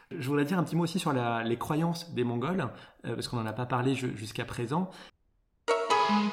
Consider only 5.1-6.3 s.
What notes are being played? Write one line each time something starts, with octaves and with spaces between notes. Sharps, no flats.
A#4 C#5 E5
G#4 A4 G#5 B5
G#3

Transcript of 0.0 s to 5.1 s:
Je voudrais dire un petit mot aussi sur la, les croyances des Mongols, parce qu'on n'en a pas parlé jusqu'à présent,